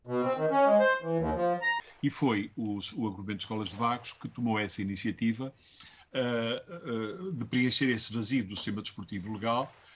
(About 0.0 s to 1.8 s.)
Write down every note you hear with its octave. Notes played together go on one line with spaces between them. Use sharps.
B2
C4
D#3
C#4
G#3
C5
E3
D#2
F3
A#5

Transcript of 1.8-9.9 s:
E foi o, o agrupamento de escolas de vagos que tomou essa iniciativa uh, uh, de preencher esse vazio do sistema desportivo legal,